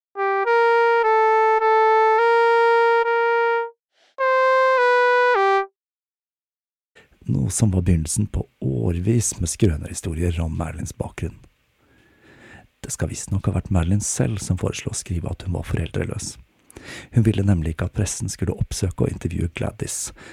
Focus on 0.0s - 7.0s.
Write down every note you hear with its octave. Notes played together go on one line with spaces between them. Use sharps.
G4
A#4
A4
A4
A#4
A#4
C5
B4
G4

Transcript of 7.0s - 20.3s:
noe som var begynnelsen på årevis med skrønerhistorier om Marilyn's bakgrunn. Det skal visstnok ha vært Marilyn selv som foreslo å skrive at hun var foreldreløs. Hun ville nemlig ikke at pressen skulle oppsøke og intervjue Gladys,